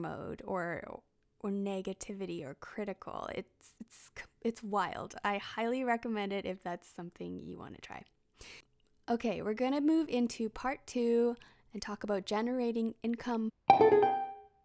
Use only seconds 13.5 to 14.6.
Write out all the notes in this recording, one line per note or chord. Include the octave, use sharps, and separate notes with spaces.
G5
A4
G#4
G5